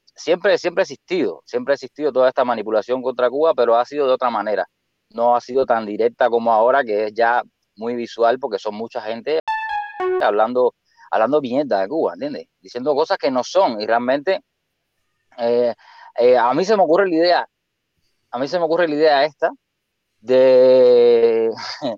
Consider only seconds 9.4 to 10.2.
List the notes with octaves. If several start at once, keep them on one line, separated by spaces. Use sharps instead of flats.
A5
G#5
F#4